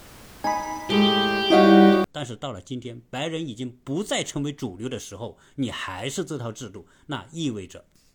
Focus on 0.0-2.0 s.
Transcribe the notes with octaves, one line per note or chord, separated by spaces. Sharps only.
D#4 G#5 B5
A2 G#3 G4
G3 D#4 E4 F#4 C#5 D#5 F5 F#5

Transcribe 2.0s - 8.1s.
但是到了今天，白人已经不再成为主流的时候，你还是这套制度，那意味着